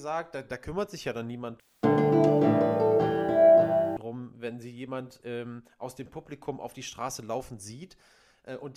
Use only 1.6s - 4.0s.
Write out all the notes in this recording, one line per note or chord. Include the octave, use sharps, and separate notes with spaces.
D2 D3 G3 D4
D4
E4
D5
A2 E3 G3 B4
B4
A4
E2 E3 G3 G4
E4
G2 E3 G3 E4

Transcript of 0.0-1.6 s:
sagt, da, da, kümmert sich ja dann niemand